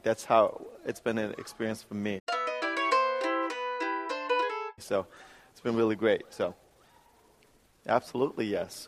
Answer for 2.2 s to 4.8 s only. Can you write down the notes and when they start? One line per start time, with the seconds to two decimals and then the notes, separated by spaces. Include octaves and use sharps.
2.28 F5
2.32 B3 E5
2.47 D#5
2.62 E4 G4 D5
2.77 C#5
2.91 B3 C5
3.21 E4 G4
3.50 B3 B4
3.80 E4 G4
4.09 D4 C5
4.29 B4
4.39 F4
4.42 G#4
4.49 A4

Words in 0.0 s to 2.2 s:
That's how it's been an experience for me.